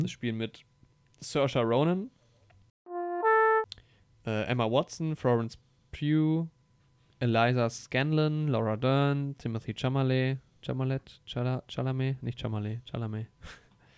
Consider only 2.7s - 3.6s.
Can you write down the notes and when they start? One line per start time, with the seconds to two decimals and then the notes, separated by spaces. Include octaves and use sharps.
2.89 F4
3.23 A4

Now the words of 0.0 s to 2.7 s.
Das Spiel mit Saoirse Ronan,